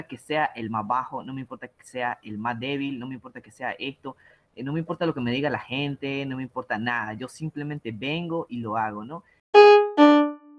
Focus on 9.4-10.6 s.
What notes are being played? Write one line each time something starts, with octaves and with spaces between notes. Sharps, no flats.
G#4
D4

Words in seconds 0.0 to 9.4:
que sea el más bajo, no me importa que sea el más débil, no me importa que sea esto, eh, no me importa lo que me diga la gente, no me importa nada, yo simplemente vengo y lo hago, ¿no?